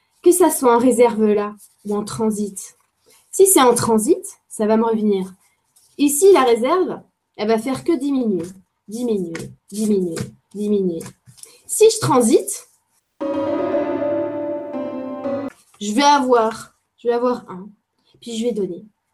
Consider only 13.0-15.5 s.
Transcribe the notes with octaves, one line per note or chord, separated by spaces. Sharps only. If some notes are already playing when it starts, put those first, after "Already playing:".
C#4 D#4
C#4 D#4
D4 E4
D#4 F4
D4 E4
C4
B3 C#4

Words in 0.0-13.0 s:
Que ça soit en réserve là ou en transit. Si c'est en transit, ça va me revenir. Ici, la réserve, elle va faire que diminuer, diminuer, diminuer, diminuer. Si je transite,